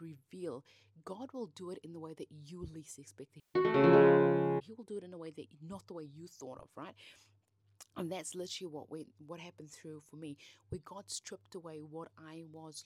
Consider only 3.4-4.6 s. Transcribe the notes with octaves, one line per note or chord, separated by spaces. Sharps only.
F#4
A3
C#3
F3
G#3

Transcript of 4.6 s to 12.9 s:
He will do it in a way that not the way you thought of, right? And that's literally what went, what happened through for me, where God stripped away what I was